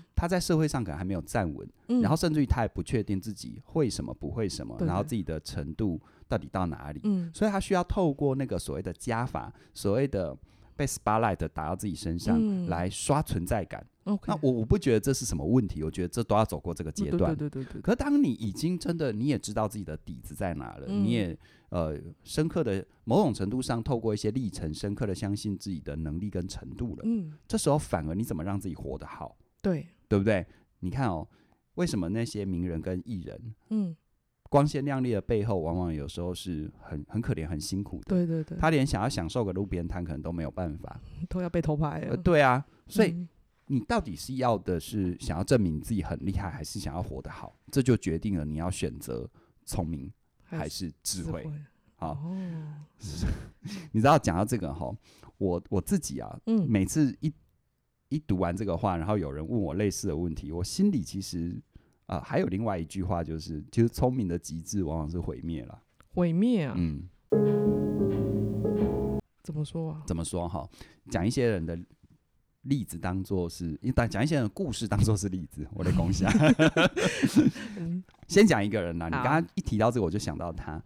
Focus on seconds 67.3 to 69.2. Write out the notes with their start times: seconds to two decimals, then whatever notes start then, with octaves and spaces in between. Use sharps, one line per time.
67.32 C#3 G#3 G#4
67.50 F3
67.66 G1
67.82 F3
67.99 A1 G3 G4
68.15 A1
68.31 G#2
68.47 F3
68.64 F#3 G#3 G#4
68.81 C2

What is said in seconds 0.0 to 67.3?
他在社会上可能还没有站稳，嗯、然后甚至于他也不确定自己会什么不会什么，然后自己的程度到底到哪里，嗯、所以他需要透过那个所谓的加法，所谓的。被 spotlight 打到自己身上来刷存在感，嗯、那我我不觉得这是什么问题，我觉得这都要走过这个阶段。对对对对对。可当你已经真的你也知道自己的底子在哪了，嗯、你也呃深刻的某种程度上透过一些历程，深刻的相信自己的能力跟程度了。嗯，这时候反而你怎么让自己活得好？对，对不对？你看哦，为什么那些名人跟艺人，嗯。光鲜亮丽的背后，往往有时候是很很可怜、很辛苦的。对对对，他连想要享受个路边摊，可能都没有办法，都要被偷拍对啊，所以、嗯、你到底是要的是想要证明自己很厉害，还是想要活得好？这就决定了你要选择聪明还是智慧。好，哦、你知道讲到这个哈，我我自己啊，嗯、每次一一读完这个话，然后有人问我类似的问题，我心里其实。啊、呃，还有另外一句话，就是其实聪明的极致往往是毁灭了。毁灭啊？嗯，